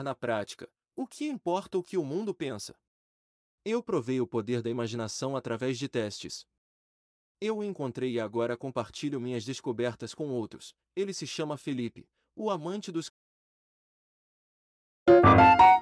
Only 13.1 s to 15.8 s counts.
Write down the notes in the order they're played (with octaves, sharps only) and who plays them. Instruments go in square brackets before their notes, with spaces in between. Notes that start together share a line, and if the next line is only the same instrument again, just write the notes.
[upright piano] F4 [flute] C#5
[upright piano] G#1 F2 [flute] D6
[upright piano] F5 [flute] A5
[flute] F#5 [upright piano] A#5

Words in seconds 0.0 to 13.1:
na prática, o que importa o que o mundo pensa? Eu provei o poder da imaginação através de testes. Eu o encontrei e agora compartilho minhas descobertas com outros. Ele se chama Felipe, o amante dos